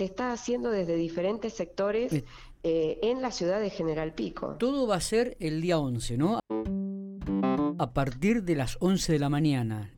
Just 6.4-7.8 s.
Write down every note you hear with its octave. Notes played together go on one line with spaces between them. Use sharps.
A2
G3
F3
G2 G3
C3
D3 F3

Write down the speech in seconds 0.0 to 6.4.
está haciendo desde diferentes sectores. Eh, en la ciudad de General Pico. Todo va a ser el día 11, ¿no?